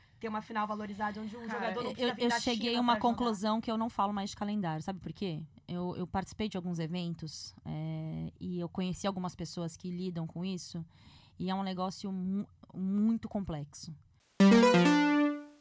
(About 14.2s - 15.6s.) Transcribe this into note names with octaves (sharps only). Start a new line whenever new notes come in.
G3
A#3
B4
F3
D4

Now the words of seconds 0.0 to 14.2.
ter uma final valorizada, onde um Cara, jogador não precisa Eu, eu cheguei a uma pra jogar. conclusão que eu não falo mais de calendário. Sabe por quê? Eu, eu participei de alguns eventos é, e eu conheci algumas pessoas que lidam com isso. E é um negócio mu- muito complexo.